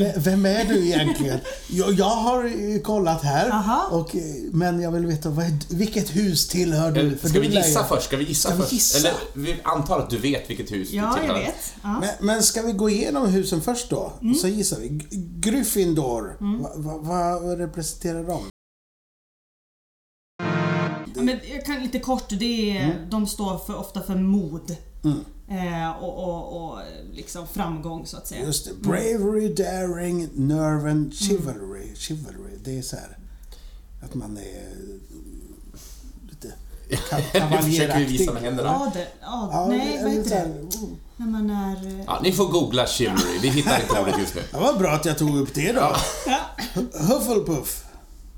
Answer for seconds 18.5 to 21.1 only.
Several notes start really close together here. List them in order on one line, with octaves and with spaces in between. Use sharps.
F3 A2 D#3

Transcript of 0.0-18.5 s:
V- Vem är du egentligen? Jag, jag har eh, kollat här, Aha. och, eh, men jag vill veta vad, är- vilket hus tillhör du? För Ska vi gissa först? Ska vi gissa Ska vi först? gissa? Eller vi antar att du vet vilket hus Ja, du jag tillhör. vet. Ja. Men, men ska vi gå igenom husen först då? Mm. Så gissar vi. Gryffindor, vad va, vad representerar de?